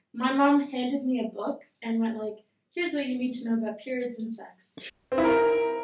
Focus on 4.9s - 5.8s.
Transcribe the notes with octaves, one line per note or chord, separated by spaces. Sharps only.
C4
E4
A#4